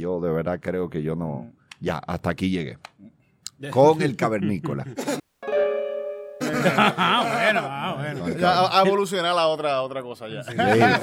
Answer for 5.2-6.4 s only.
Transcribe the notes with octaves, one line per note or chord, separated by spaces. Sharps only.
G#4 C#5 D5